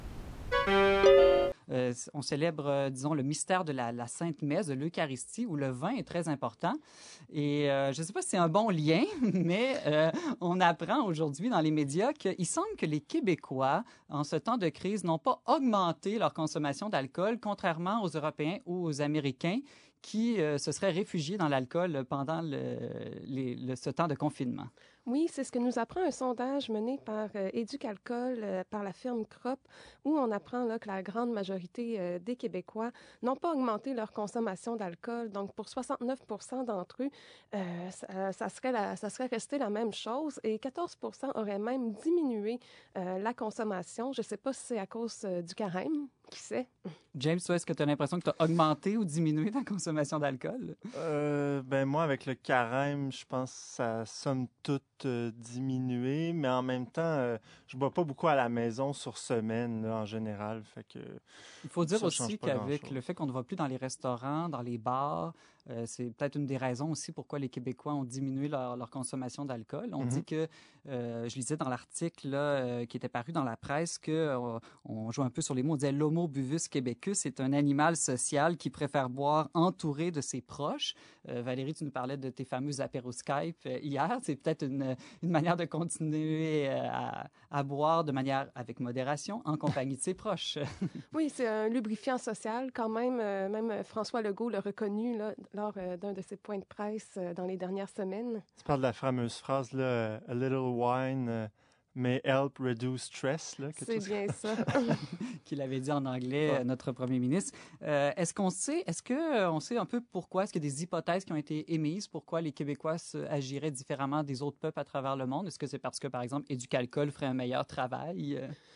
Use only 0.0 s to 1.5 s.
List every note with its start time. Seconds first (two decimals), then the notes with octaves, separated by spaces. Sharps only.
0.52 B4 C#5
0.67 G3
1.03 G4 C#5
1.16 B3 D4 F4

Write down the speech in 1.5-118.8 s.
on célèbre, disons, le mystère de la, Sainte Messe, de l'Eucharistie, où le vin est très important. Et je ne sais pas si c'est un bon lien, mais on apprend aujourd'hui dans les médias qu'il semble que les Québécois, en ce temps de crise, n'ont pas augmenté leur consommation d'alcool, contrairement aux Européens ou aux Américains qui se seraient réfugiés dans l'alcool pendant le, ce temps de confinement. Oui, c'est ce que nous apprend un sondage mené par euh, Éducalcool, euh, par la firme Crop, où on apprend là, que la grande majorité euh, des Québécois n'ont pas augmenté leur consommation d'alcool. Donc, pour 69% d'entre eux, ça, ça, serait la, ça serait resté la même chose et 14% auraient même diminué la consommation. Je ne sais pas si c'est à cause du carême, qui sait? James, toi, est-ce que tu as l'impression que tu as augmenté ou diminué ta consommation d'alcool? ben moi, avec le carême, je pense que ça somme toute euh, diminué, mais en même temps, euh, je bois pas beaucoup à la maison sur semaine en général. Fait que il faut dire aussi qu'avec le fait qu'on ne va plus dans les restaurants, dans les bars, euh, c'est peut-être une des raisons aussi pourquoi les Québécois ont diminué leur, consommation d'alcool. On dit mhm. que, euh, je lisais dans l'article euh, qui était paru dans la presse que on joue un peu sur les mots. On disait l'homo buvus québécus, c'est un animal social qui préfère boire entouré de ses proches. Valérie, tu nous parlais de tes fameux apéros Skype hier. C'est peut-être une, une, manière de continuer à, à, boire de manière avec modération en compagnie de ses proches. oui, c'est un lubrifiant social quand même. même François Legault l'a reconnu là, lors euh, d'un de ses points de presse euh, dans les dernières semaines. Tu parles de la fameuse phrase, là, A little wine euh, may help reduce stress. C'est bien ça. Qu'il avait dit en anglais, notre premier ministre. est-ce qu'on sait, est-ce que on sait un peu pourquoi, est-ce qu'il y a des hypothèses qui ont été émises, pourquoi les Québécois agiraient différemment des autres peuples à travers le monde? Est-ce que c'est parce que, par exemple, Éducalcool ferait un meilleur travail?